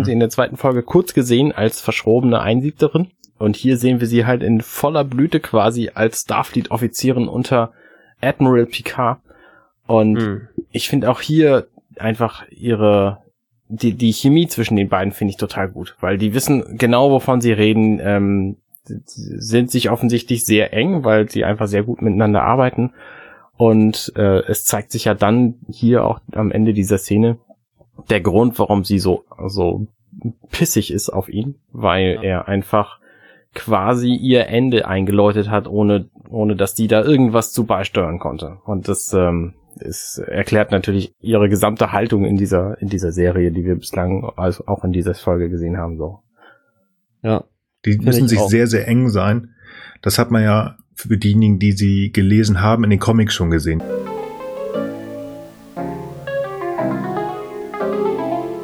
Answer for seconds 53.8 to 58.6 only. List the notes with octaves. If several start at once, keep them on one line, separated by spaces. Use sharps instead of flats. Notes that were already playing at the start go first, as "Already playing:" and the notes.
Already playing: D#2 D#3 G3 C4 C5
B4
A4
G#4
A4
C5
C#5
A2 E3 A3 C#4 D5
D#2 C#3 F3
C#5
G4
F4
C2 C3 D#3 G#3 E4
F4
F#4
G#4
F#4
G#4
F2 C3 F3 G#3 C#4 G4
G#4
A4
E4
F4